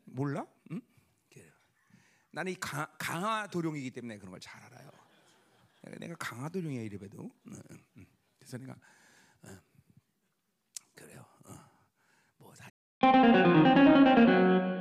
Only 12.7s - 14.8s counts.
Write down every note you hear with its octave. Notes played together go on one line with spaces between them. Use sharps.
C4
C4
A#3
F#3
F3
D#3
C4
C#4
D#4
C#4
C4
A#3
F#3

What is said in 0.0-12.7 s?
몰라? 응? 나는 이 강, 강화 도룡이기 때문에 그런 걸잘 알아요. 내가 강화도령이야 이래봬도. 그래서 내가 어, 그래요. 어, 뭐다